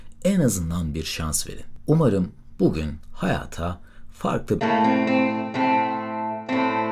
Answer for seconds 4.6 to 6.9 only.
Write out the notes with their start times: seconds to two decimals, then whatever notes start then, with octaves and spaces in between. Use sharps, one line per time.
4.61 A2 A3 A#3
4.84 C4
5.07 C4
5.54 A2 A3 C4
6.49 A2 A3 C4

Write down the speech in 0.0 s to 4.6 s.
en azından bir şans verin. Umarım bugün hayata farklı